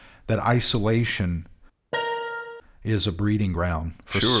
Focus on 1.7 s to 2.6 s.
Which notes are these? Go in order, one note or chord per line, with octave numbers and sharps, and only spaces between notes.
A#4 A#5